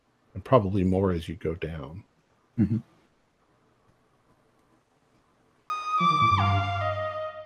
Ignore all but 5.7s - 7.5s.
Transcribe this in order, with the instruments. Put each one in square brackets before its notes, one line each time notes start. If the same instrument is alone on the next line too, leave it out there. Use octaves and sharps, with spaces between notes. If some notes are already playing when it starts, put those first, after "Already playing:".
Already playing: [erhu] D#6
[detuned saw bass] F3 [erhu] D6
[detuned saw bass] D#3
A2
G2
[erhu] F5
D#5